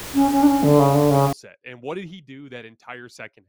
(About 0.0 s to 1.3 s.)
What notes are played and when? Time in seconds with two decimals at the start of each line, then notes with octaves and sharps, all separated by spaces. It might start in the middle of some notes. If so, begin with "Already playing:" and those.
0.14 C#4
0.31 C#4
0.43 D4
0.47 C#4
0.63 D3
0.80 C#3
0.94 D3
1.11 C#3